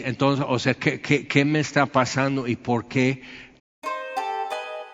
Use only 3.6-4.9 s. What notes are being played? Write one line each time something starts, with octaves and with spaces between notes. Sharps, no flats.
D#4 C5
G4 A4
B4 D#5 G#5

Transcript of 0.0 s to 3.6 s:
Entonces, o sea, ¿qué, qué, qué me está pasando y por qué?